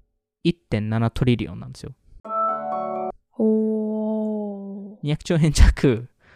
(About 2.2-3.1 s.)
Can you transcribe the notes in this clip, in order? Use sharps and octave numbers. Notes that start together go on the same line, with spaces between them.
A3 E5
D3 F#5
F#3 C#6
D6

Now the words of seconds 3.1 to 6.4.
おー200兆円弱